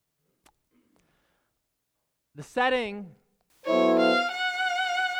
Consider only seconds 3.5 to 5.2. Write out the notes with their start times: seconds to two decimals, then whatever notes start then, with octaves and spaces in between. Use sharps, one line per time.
3.66 F#3 B3 E4 A4 C5 C#5
3.99 F5
4.33 F#5